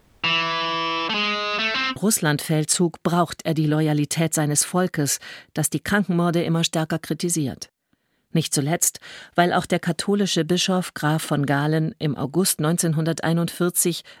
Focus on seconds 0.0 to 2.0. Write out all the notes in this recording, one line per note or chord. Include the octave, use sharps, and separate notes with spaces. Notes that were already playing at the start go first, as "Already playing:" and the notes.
E3
A3
G#3
A3
C4